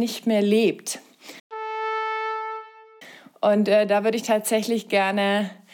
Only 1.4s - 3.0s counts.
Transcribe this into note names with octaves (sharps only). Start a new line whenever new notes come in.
A4